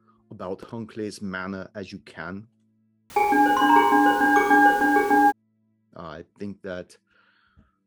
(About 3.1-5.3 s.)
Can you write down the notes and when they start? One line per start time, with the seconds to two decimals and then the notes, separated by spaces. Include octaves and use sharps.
3.16 G#4 G#5
3.32 D4
3.46 C5
3.57 D4 C6
3.69 A#5
3.76 G#4 C6
3.92 D4
4.06 C5
4.21 D4
4.36 G#4 D6
4.50 D4
4.66 C5
4.81 D4
4.96 G#4
5.11 D4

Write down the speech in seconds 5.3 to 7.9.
Uh, I think that